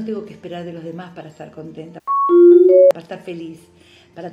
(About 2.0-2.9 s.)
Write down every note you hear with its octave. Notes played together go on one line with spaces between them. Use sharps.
C#6
F4
F#4
C#5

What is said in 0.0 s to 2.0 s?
tengo que esperar de los demás para estar contenta,